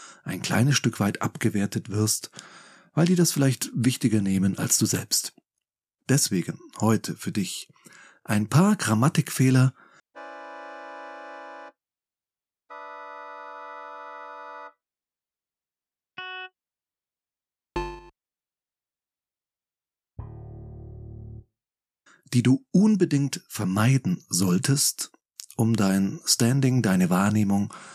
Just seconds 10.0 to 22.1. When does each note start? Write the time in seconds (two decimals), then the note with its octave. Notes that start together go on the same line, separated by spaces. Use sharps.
10.16 C#4 E4 B4 C5 D5
12.70 D4 B4 E5 D#6
16.18 F#4
17.76 G1 F4 A5
20.18 D1 A2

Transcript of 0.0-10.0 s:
ein kleines Stück weit abgewertet wirst, weil die das vielleicht wichtiger nehmen als du selbst. Deswegen heute für dich ein paar Grammatikfehler,